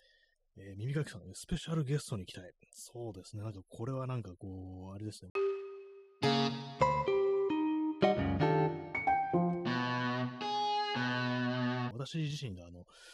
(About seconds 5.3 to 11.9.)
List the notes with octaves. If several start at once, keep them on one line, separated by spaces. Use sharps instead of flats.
G4
C#3 A#3 G#4
D2 C5 B5
G4
D#4
G3 F4 D#5 F#5
C#2 F#2 C#3
D#3 D4 F4 G4 A4
C#7
G5
F3
B2
G#4
B2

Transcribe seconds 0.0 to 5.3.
えー耳かきさん、ねスペシャルゲストに行きたい。そうですね。なんかこれはなんかこう、あれですね。